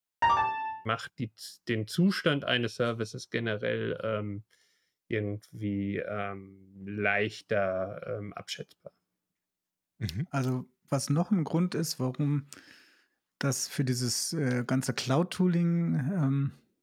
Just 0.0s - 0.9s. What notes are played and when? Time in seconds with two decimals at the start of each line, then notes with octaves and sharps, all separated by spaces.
0.22 A#5
0.30 D6
0.37 A5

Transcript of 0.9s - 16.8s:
macht die, den Zustand eines Services generell ähm, irgendwie ähm, leichter ähm, abschätzbar. Mhm. Also was noch ein Grund ist, warum das für dieses äh, ganze Cloud-Tooling ähm,